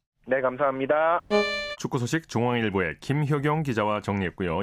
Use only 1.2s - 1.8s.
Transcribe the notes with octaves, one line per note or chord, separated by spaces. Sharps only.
G#3 D5